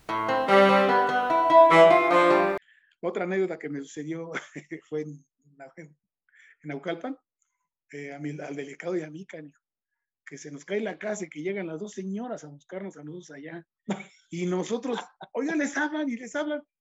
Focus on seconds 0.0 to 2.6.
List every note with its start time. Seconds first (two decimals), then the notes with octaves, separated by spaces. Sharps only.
0.09 A2
0.29 C4
0.48 G3 C4
0.69 C4
0.89 B3
1.09 B3
1.30 E4
1.50 E4
1.70 E3 G3
1.90 F4
2.10 F3 D4
2.30 G3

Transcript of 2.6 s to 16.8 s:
Otra anécdota que me sucedió fue en, en, en Aucalpan, eh, a mi, al delicado y a mí, canijo, que se nos cae la casa y que llegan las dos señoras a buscarnos a nosotros allá. Y nosotros, oigan, les hablan y les hablan.